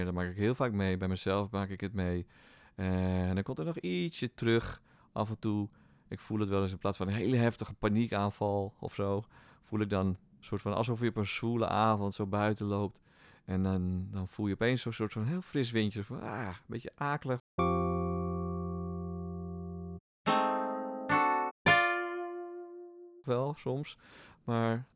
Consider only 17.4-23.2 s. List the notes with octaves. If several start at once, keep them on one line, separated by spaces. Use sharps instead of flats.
F2 F3 G4 F5 C#6 D6
G#3 A3 C4 D#4
D4 F#4 A4
F4 D5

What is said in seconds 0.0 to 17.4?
Dan maak ik heel vaak mee. Bij mezelf maak ik het mee. En dan komt er nog ietsje terug. Af en toe. Ik voel het wel eens in plaats van een hele heftige paniekaanval of zo. Voel ik dan een soort van alsof je op een zwoele avond zo buiten loopt. En dan, dan voel je opeens zo'n soort van heel fris windje. Van, ah, een beetje akelig